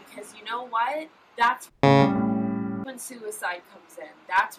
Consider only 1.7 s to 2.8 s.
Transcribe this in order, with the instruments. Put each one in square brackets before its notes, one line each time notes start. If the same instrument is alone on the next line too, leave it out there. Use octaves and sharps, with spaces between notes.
[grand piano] A2 [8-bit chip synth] C#3
[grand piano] G3 C#4
A2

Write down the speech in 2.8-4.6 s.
when suicide comes in. That's